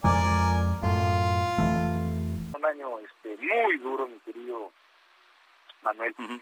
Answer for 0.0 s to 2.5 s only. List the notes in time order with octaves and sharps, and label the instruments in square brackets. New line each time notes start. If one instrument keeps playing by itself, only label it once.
[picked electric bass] F2 F3 G#3 [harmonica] A#4 D5 G#5
[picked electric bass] F#2 A2 [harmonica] F4
[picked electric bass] F1 E3 A3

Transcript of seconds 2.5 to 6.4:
un año este, muy duro, mi querido Manuel.